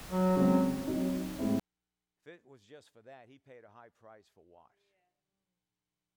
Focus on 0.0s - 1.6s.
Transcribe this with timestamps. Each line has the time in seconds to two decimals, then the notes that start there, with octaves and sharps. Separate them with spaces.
0.11 F#3
0.36 C#3 F#3 G#3 C4
0.87 F#3 C4 D#4
1.39 A2 G#3 C4 E4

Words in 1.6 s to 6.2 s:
If it was just for that, he paid a high price for what?